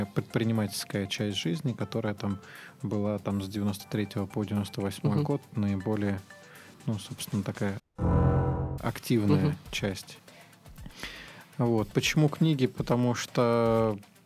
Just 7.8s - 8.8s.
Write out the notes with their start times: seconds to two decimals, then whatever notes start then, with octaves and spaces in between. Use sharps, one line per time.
7.99 F1 C#2